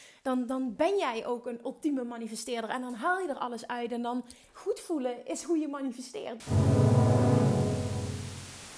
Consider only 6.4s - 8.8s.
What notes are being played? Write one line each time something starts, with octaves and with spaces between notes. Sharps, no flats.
F#1 F#2 A2 C3 G#3 B3